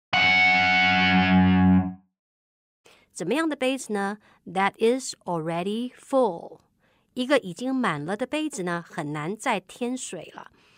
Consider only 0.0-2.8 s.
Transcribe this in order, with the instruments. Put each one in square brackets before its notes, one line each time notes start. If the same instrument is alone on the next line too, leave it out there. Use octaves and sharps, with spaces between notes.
[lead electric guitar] F#2 F#5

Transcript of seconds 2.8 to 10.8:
怎么样的杯子呢？That is already full，一个已经满了的杯子呢，很难再添水了。